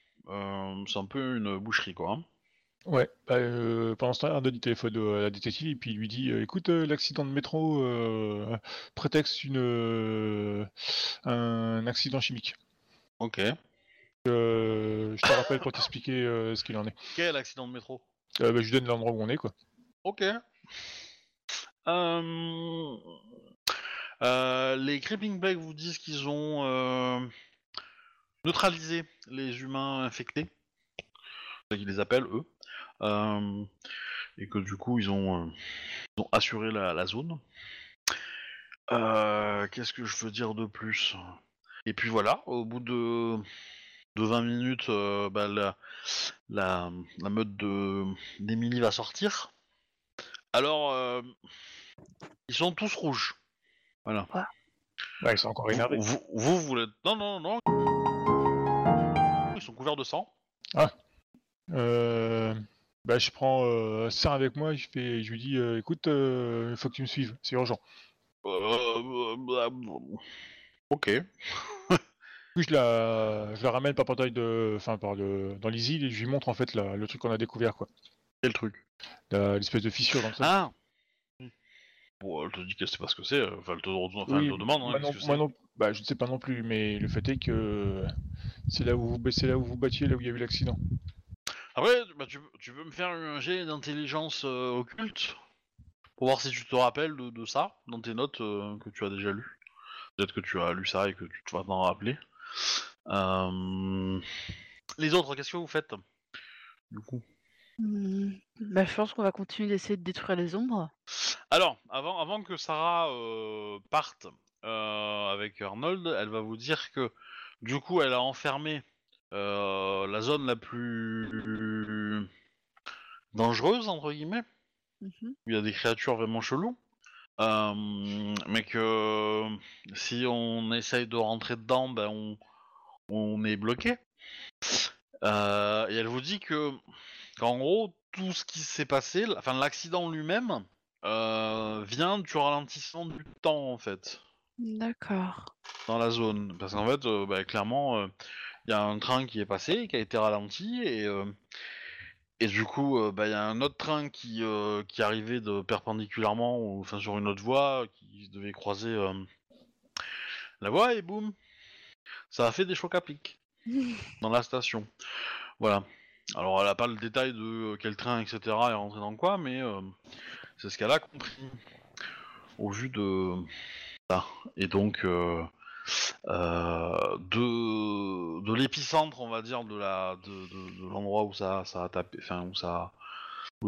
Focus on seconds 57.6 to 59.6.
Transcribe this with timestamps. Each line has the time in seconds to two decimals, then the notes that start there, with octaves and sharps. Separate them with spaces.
57.66 F2 C#3 G#3 A#5
57.87 A#5
58.06 A#5
58.26 C#2 C#3 G#3 C6
58.45 A#5
58.66 G#5
58.86 F2 D#3 A#3 F5
59.16 G5